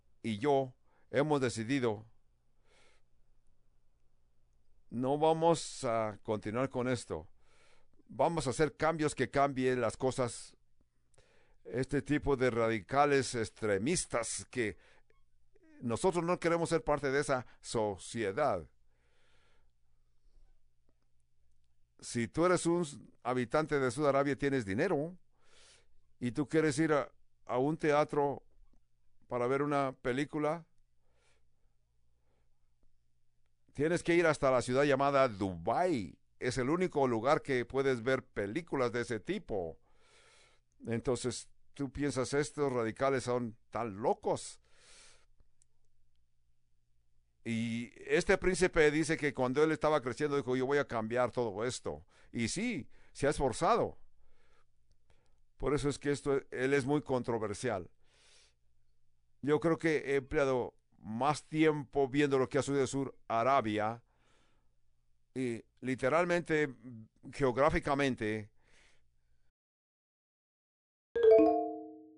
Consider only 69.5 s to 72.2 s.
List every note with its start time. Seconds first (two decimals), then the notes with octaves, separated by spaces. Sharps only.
71.16 A#4
71.23 A4
71.31 E5
71.39 D#4
71.46 F5